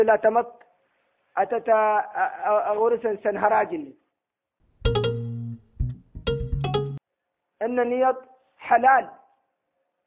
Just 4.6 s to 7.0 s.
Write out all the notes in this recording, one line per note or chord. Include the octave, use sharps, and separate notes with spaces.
A#2 A#4
G#4
A#4
B2
D#3
C#3 A#4
B2
C#3
F#4
G#4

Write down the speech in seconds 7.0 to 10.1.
أن نيض حلال